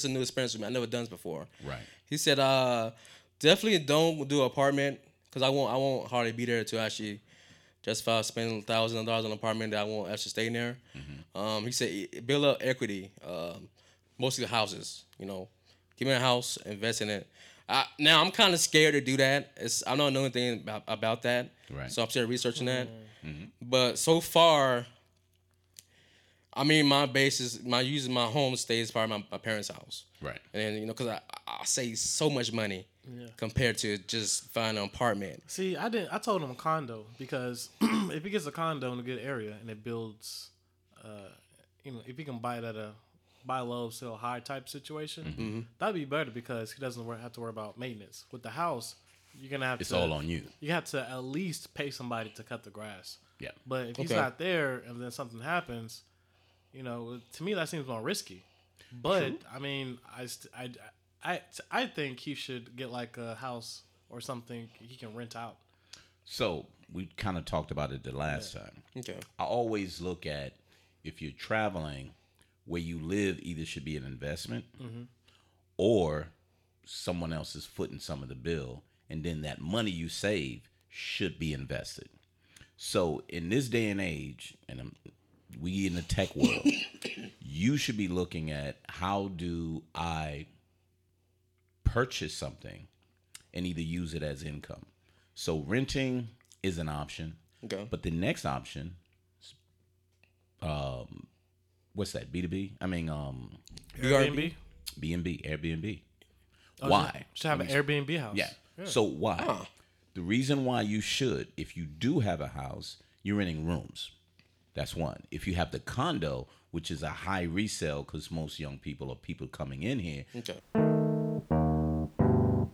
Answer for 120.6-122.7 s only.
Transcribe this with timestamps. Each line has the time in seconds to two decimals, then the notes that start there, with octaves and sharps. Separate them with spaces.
120.75 D#3 A3
121.51 D#2 A#4
122.19 D2 G2 B2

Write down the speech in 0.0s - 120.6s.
is a new experience for me. I never done this before. Right. He said, uh, definitely don't do an apartment because I won't I won't hardly be there to actually justify spending thousands of dollars on an apartment that I won't actually stay in there. Um, he said "E- build up equity, um, mostly houses. You know, give me a house, invest in it. I, now I'm kind of scared to do that. It's I don't know anything about, about that, Right. so I'm still researching that. But so far, I mean, my base is my using my home stay is part of my, my parents' house. Right. And then, you know, because I, I save so much money Yeah. compared to just finding an apartment. See, I didn't. I told him a condo because if he gets a condo in a good area and it builds, uh, you know, if he can buy it at a buy low, sell high type situation, Mm-hmm. that'd be better because he doesn't have to worry about maintenance. With the house, you're gonna have It's to. all on you. You have to at least pay somebody to cut the grass. Yeah. But if he's not there and then something happens, you know, to me that seems more risky. But I mean, I, I, I, I think he should get like a house or something he can rent out. So we kind of talked about it the last time. Okay. I always look at if you're traveling, where you live either should be an investment or someone else is footing some of the bill, and then that money you save should be invested. So in this day and age, and um we in the tech world, you should be looking at how do I purchase something and either use it as income. So renting is an option. Okay. But the next option, um, what's that? B two B. I mean, um, Airbnb. B and B, Airbnb. Oh, why? Should have an Airbnb house. Yeah. So why? The reason why you should, if you do have a house, you're renting rooms. That's one. If you have the condo, which is a high resale, because most young people or people coming in here, Okay.